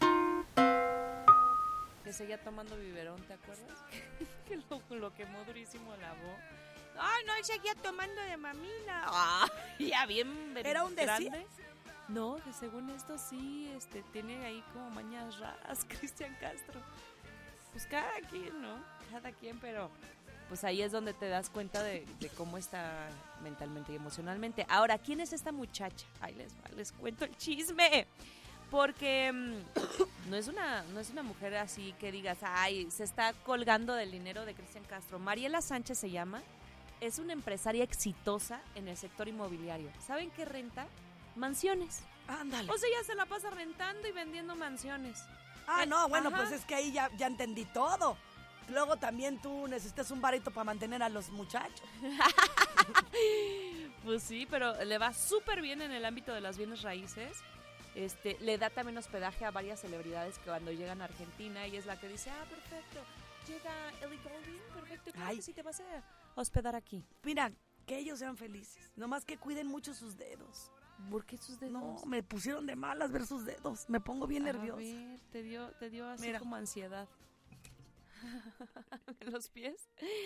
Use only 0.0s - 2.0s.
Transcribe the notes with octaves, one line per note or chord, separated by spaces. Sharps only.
D#4 F4
C4 B4 F5
D#6